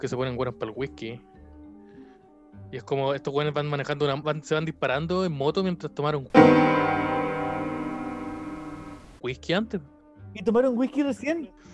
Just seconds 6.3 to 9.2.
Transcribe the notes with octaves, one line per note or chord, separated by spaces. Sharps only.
G2 D#3 B3 C4